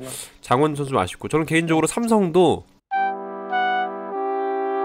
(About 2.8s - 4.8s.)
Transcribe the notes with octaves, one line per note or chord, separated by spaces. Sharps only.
G3 B3 E4 G4 G5
F#5
C#4 E4 G4